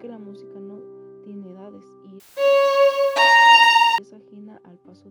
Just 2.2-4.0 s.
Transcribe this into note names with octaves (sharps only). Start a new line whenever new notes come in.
C#5
A#5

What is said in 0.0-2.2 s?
que la música no tiene edades y